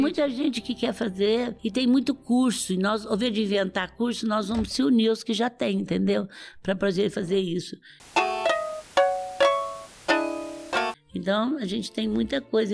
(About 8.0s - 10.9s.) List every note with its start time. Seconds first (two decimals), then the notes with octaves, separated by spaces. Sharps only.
8.16 A3 F#4 G#4 A5
8.45 D#5 E5
8.97 C#5 F#5
9.40 C#5 E5 C#6
10.08 D4 E4 G#4 D#5
10.73 A3 A#3 F#4 C5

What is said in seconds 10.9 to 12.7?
Então, a gente tem muita coisa.